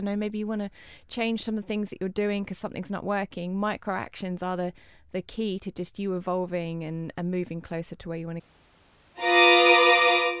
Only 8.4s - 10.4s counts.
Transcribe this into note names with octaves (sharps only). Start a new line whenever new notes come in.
F4 B4 A#5 D6 D#6